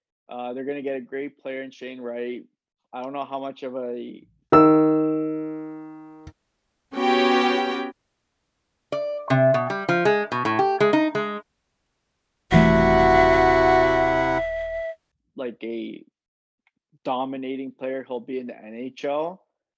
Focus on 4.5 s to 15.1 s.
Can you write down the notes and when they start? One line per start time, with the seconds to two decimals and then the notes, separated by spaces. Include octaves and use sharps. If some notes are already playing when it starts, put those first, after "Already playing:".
4.52 D#3 E6
6.95 B3 C#4 F#4 G4 G5
8.92 D5
9.30 C3
9.54 B2
9.70 G3
9.89 F3
10.05 G#3
10.32 B2
10.45 A2
10.59 G4
10.80 G#3
10.93 D#4
11.15 G#3
12.52 D#1 C3 E3 A3 E4 F#4 E5 F#5